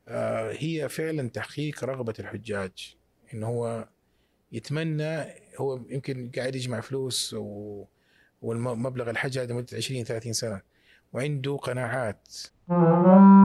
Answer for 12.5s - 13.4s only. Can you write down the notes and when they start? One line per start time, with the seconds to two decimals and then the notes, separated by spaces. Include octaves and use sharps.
12.70 F3
12.81 E3
12.92 F3
13.03 F#3
13.13 G3